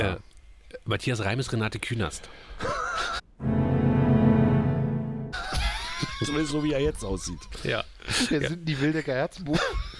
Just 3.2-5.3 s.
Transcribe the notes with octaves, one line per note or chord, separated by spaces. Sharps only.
F1 G#2 C#3 E3 A3 B3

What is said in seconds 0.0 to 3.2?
äh, Matthias Reim ist Renate Künast.